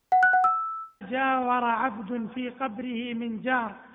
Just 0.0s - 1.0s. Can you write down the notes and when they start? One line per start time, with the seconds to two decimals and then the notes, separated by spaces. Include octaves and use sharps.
0.12 F#5
0.23 F#6
0.33 F#5
0.44 E6